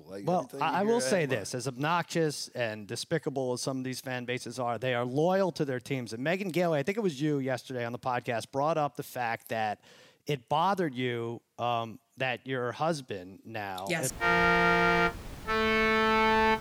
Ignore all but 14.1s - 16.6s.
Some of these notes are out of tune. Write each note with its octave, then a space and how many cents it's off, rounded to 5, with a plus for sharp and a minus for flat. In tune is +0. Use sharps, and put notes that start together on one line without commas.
F3 -15 A#4 -10
A3 +0 A4 +0